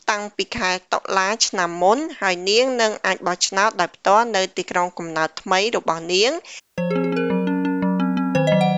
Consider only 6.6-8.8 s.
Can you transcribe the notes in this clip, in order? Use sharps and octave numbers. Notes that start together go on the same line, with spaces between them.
F3 C5
G#4
C4
G#4
C4 A#4
F#3
C#4
C#4
F#3
C4
C4
D#3 C5
F#3 D#5
F#5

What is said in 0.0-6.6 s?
តាំងពីខែតុលាឆ្នាំមុន ហើយនាងនឹងអាចបោះឆ្នោតដោយផ្ទាល់នៅទីក្រុងកំណើតថ្មីរបស់នាង